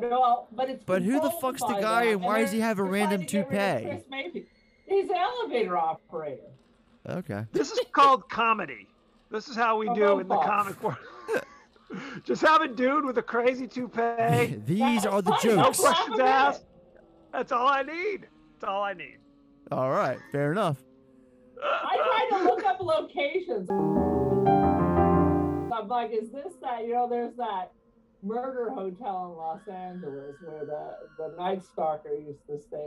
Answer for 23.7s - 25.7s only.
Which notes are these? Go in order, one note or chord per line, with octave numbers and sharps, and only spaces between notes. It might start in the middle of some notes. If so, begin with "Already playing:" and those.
Already playing: G3 G#5
D#3
E2
C3
G3
D3 F5 G5
F2
F3
F2 F4 G4
D3